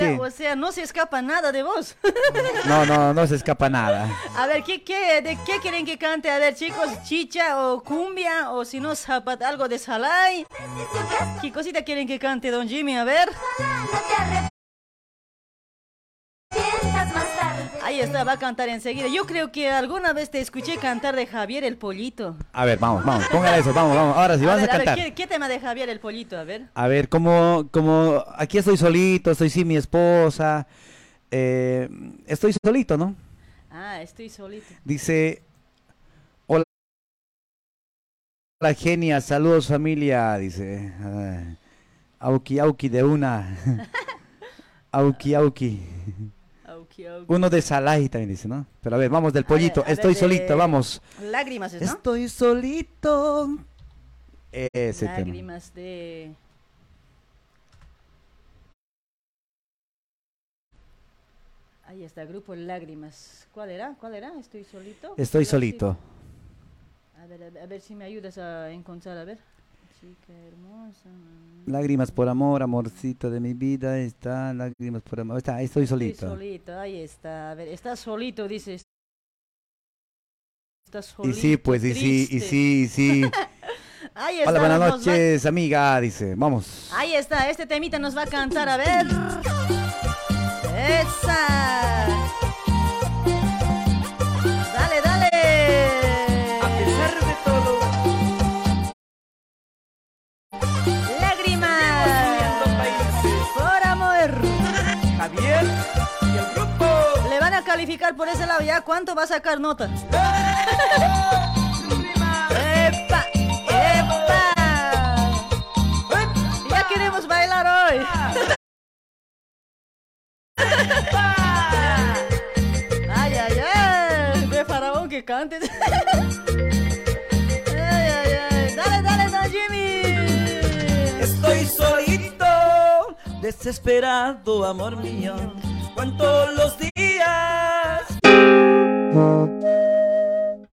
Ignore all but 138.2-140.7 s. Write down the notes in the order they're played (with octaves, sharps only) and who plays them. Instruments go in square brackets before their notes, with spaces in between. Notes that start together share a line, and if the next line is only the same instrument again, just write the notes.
[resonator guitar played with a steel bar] G#3 C4 G#4 [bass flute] G4
[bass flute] D#3
D#5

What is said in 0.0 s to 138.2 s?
¿qué? o sea, no se escapa nada de vos. No, no, no se escapa nada. A ver, ¿qué, qué, ¿de qué quieren que cante? A ver, chicos, chicha o cumbia o si no, zapat, algo de salay. ¿Qué cosita quieren que cante, don Jimmy? A ver. Ahí está, va a cantar enseguida. Yo creo que alguna vez te escuché cantar de Javier el Pollito. A ver, vamos, vamos, póngale eso, vamos, vamos. Ahora sí, a vamos ver, a a ver, cantar. ¿qué, qué tema de Javier el Pollito? A ver. A ver, como, como aquí estoy solito, estoy sin mi esposa, eh, estoy solito, ¿no? Ah, estoy solito. Dice, hola, hola genia, saludos familia, dice, ah, auki auki de una, auki auki, Uno de Salai también dice, ¿no? Pero a ver, vamos del pollito, ver, estoy solito, vamos. Lágrimas, ¿no? Estoy solito. Ese tema. Lágrimas de... Ahí está, grupo Lágrimas. ¿Cuál era? ¿Cuál era? ¿Estoy solito? Estoy solito. A ver, a ver, a ver si me ayudas a encontrar, a ver. Chica hermosa. Lágrimas por amor, amorcito de mi vida, está, lágrimas por amor, está, estoy solito. Estoy solito, ahí está. A ver, estás solito, dices. Estás solito. Y sí, pues, y sí, y triste. sí, y sí. Ahí está. Hola, buenas nos va- noches, amiga, dice, vamos. Ahí está, este temita nos va a cantar, a ver. Esa. Javier y el grupo. Le van a calificar por ese lado ya. ¿Cuánto va a sacar nota? ¡Epa! ¡Epa! Ya queremos bailar hoy. Ay, ay, ay. Ve faraón que cante. Desesperado, amor mío. Cuánto los días,